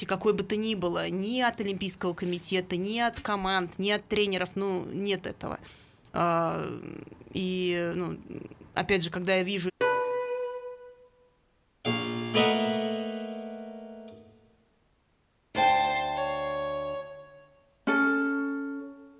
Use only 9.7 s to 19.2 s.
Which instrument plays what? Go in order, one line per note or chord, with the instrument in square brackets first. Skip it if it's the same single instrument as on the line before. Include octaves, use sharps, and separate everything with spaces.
[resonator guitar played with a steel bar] B4
[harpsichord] A#1 F5
A3 A#3 B4 D#5 E5 F#5
[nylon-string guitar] D2 G5 [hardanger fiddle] C5 A5
[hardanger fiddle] C#5
[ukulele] C#4 A4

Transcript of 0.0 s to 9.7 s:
какой бы то ни было, ни от Олимпийского комитета, ни от команд, ни от тренеров, ну, нет этого. А, И, ну, опять же, когда я вижу